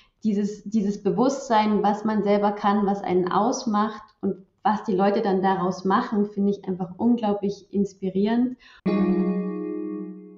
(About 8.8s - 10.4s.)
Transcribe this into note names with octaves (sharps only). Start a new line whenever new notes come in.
F#3 G3 D#4 F4 G#4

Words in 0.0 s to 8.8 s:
dieses, dieses Bewusstsein, was man selber kann, was einen ausmacht und was die Leute dann daraus machen, finde ich einfach unglaublich inspirierend